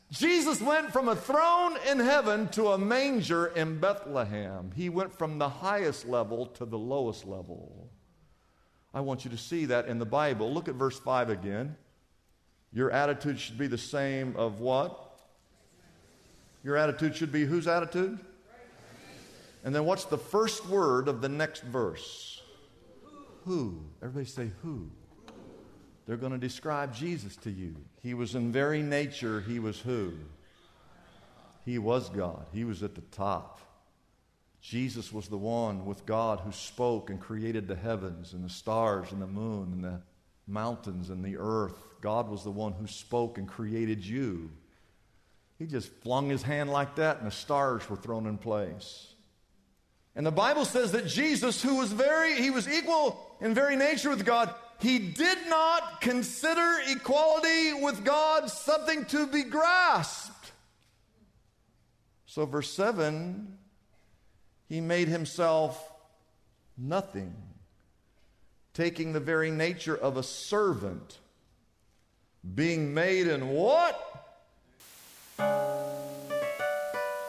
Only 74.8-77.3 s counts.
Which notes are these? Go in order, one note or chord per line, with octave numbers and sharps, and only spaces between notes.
C#3 G#3 D4 D5 F#5
D5
C#5 E5
D5 F#5
B4 D5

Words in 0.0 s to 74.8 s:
Jesus went from a throne in heaven to a manger in Bethlehem. He went from the highest level to the lowest level. I want you to see that in the Bible. Look at verse 5 again. Your attitude should be the same of what? Your attitude should be whose attitude? And then what's the first word of the next verse? Who? Everybody say who. They're going to describe Jesus to you. He was in very nature, he was who? He was God. He was at the top. Jesus was the one with God who spoke and created the heavens and the stars and the moon and the mountains and the earth. God was the one who spoke and created you. He just flung his hand like that and the stars were thrown in place. And the Bible says that Jesus, who was very, he was equal in very nature with God, he did not consider equality with God something to be grasped. So, verse 7 he made himself nothing, taking the very nature of a servant, being made in what?